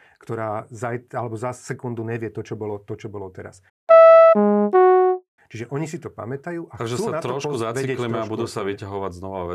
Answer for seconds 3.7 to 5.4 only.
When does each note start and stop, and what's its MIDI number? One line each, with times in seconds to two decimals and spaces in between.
3.90 4.34 76
4.35 4.66 56
4.74 5.14 66